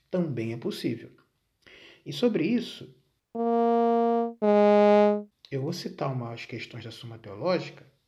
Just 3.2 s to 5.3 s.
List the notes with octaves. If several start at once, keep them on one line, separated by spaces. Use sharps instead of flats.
A#3
G#3